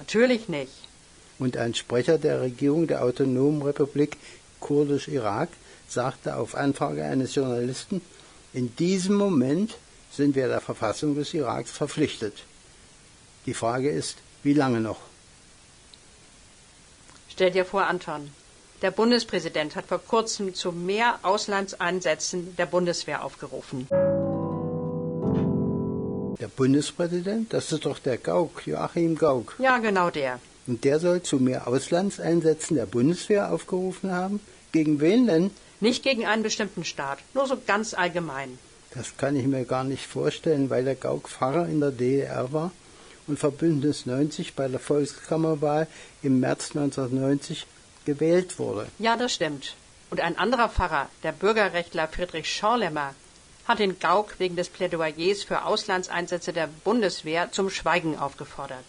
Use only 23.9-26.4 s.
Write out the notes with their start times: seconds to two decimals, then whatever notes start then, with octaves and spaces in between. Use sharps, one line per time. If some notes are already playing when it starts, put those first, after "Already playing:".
Already playing: A1 G2 D#3 C#4
24.22 C4
24.33 B3
24.42 A#3
24.51 B3
25.22 G1 F2 C3 A3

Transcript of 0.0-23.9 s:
Natürlich nicht. Und ein Sprecher der Regierung der Autonomen Republik Kurdisch-Irak sagte auf Anfrage eines Journalisten, in diesem Moment sind wir der Verfassung des Iraks verpflichtet. Die Frage ist, wie lange noch? Stell dir vor, Anton, der Bundespräsident hat vor kurzem zu mehr Auslandseinsätzen der Bundeswehr aufgerufen.